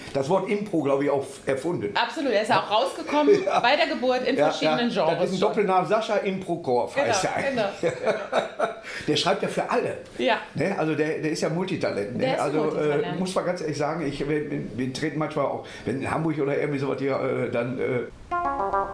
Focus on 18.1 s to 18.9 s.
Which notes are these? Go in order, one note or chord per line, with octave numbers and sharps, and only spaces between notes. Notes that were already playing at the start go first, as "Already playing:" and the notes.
F4
C#4
G3
G3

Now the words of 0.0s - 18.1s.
das Wort Impro, glaube ich, auch erfunden. Absolut, er ist ja auch rausgekommen bei der Geburt in verschiedenen ja, Genres. Das ist ein. Doppelname Sascha Improkorf Genau, heißt er eigentlich. genau. Der schreibt ja für alle. Ja. Ne? Also der, der ist ja Multitalent. Ne? Der ist also Multitalent. Äh, muss man ganz ehrlich sagen, ich, wir, wir treten manchmal auch, wenn in Hamburg oder irgendwie sowas hier, äh, dann äh,